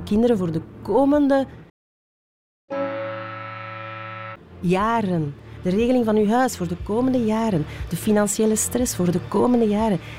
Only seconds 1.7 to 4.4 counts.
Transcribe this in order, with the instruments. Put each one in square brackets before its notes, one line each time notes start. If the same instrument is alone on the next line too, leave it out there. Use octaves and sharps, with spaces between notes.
[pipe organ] A2 F#3 [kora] C#4 E4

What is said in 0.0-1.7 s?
kinderen voor de komende